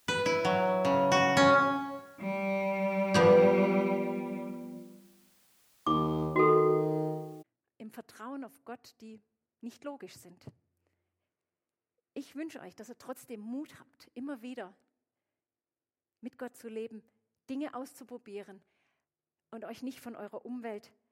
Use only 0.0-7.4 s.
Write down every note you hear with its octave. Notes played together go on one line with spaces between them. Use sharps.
B4
E4
F#3
C#3
F#4
C#4
G3
F3 B3 G4
D#2 D6
D#3 F#4 A4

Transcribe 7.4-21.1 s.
im Vertrauen auf Gott, die nicht logisch sind. Ich wünsche euch, dass ihr trotzdem Mut habt, immer wieder mit Gott zu leben, Dinge auszuprobieren und euch nicht von eurer Umwelt